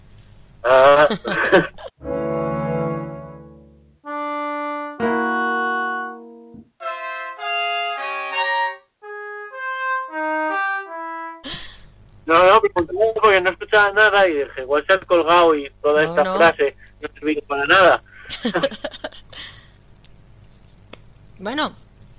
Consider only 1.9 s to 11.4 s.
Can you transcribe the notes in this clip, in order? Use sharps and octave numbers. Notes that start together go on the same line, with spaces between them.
D2 E3 C#4
D4
A#3 E4 F#4
F4 C5 E5
G#4 F5
C#4 G4 D#5 G#5
G4 C#5 A#5
G#4
C5
D#4
G4
E4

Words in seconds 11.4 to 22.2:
no, no, porque no escuchaba nada y dije, igual se ha colgado y toda No, esta no. frase no ha servido para nada. Bueno,